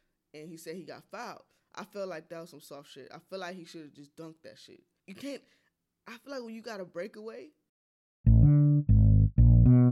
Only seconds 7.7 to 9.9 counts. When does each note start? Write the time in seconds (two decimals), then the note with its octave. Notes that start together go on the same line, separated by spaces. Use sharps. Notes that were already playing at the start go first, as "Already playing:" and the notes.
8.26 A1
8.43 D3
8.89 G#1
9.38 A#1
9.66 B2